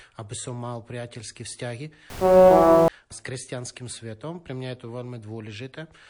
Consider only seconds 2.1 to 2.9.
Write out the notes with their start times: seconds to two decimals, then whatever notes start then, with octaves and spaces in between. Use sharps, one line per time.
2.22 F#3
2.51 E3